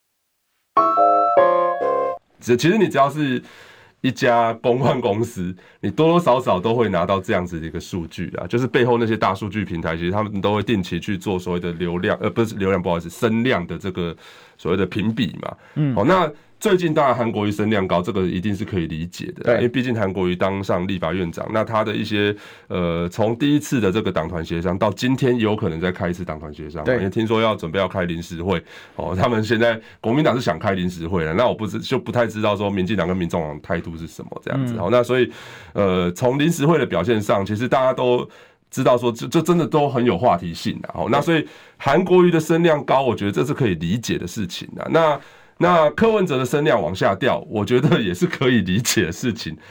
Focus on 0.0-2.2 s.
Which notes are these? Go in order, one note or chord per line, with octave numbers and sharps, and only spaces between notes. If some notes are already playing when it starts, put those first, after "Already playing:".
E4 C#6 E6
G#2 D5 F5
F3 C#5 C6
C#2 C5